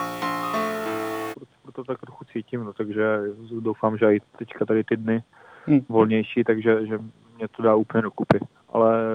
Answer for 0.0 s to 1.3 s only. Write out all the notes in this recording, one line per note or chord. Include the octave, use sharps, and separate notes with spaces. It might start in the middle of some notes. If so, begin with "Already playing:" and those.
Already playing: A#1 C#6
A#1 C6
D#6
A3 C#6
A2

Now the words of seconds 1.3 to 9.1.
proto tak trochu cítím, no, takže doufám, že i teďka tady ty dny hmm. volnější, takže že mě to dá úplně dokupy. Ale